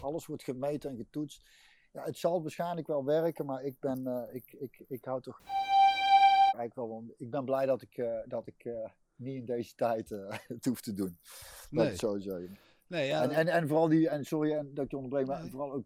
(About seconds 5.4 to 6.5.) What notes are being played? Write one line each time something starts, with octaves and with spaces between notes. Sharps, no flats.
G5